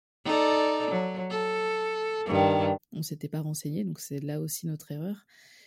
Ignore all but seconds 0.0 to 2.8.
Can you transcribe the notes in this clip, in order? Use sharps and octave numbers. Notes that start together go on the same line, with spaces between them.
D#4 A4 D5
F#3
A4
G2 D#3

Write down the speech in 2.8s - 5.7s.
On s'était pas renseigné, donc c'est là aussi notre erreur.